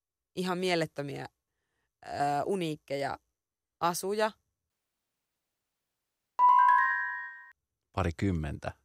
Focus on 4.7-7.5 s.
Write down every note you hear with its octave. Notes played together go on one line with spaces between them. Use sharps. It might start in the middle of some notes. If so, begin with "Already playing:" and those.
B5
C6
G6
G#6
A#6